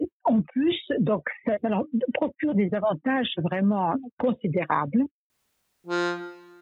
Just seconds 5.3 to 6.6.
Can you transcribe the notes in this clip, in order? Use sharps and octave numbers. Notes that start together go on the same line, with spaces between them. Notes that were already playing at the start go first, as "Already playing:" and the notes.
F3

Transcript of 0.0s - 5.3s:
en plus, donc, ça procure des avantages vraiment considérables